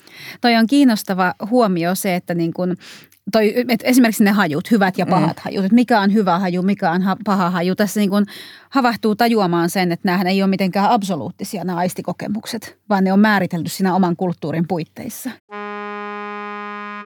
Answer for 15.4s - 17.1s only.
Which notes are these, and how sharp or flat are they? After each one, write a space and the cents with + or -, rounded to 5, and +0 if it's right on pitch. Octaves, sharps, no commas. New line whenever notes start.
G#3 -10